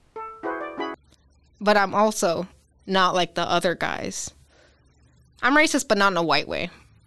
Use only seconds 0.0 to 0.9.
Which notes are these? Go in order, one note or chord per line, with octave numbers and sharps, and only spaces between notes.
A4
E4 F#4 G#4 B4 C5
D5
C#4 E4 F#4 G#4 B5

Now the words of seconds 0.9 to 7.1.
but i'm also not like the other guys. I'm racist but not in a white way